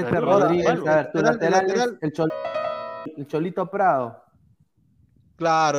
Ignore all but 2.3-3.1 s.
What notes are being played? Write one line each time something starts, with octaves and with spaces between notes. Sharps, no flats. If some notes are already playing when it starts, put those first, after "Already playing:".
Already playing: B4 C#5 D#5
E5
D#5
E5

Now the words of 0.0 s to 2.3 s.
este Rodríguez, a ver, tu lateral, es